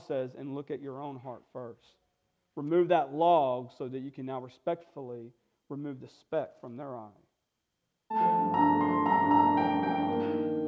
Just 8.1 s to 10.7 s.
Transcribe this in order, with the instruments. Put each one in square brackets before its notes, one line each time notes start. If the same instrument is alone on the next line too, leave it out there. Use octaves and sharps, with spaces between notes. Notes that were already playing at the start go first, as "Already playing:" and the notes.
Already playing: [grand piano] A3 A5
F3
G2
D4 A#5
A3
C6
F3
G2 A#5
D4
A#5
A3
F3 G5
G2
G5
D4
A#3
D#3